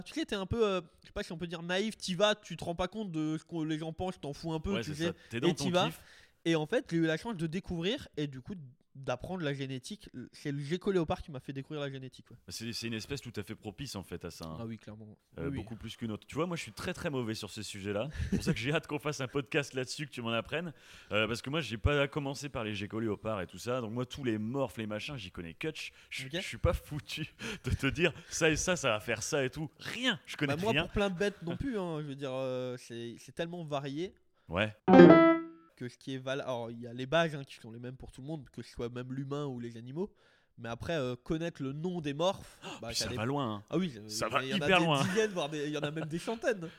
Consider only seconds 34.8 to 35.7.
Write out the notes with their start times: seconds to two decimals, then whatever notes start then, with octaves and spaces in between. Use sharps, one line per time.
34.88 F#3
34.93 C4
34.99 F3
35.04 D#3
35.10 E4